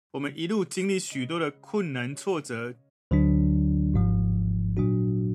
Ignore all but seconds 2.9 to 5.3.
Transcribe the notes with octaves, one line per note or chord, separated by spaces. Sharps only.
D2 D3 F#3 D4
G#1 G#2 F3
A#2 F#3 D4 F#4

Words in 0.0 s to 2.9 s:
我们一路经历许多的困难、挫折、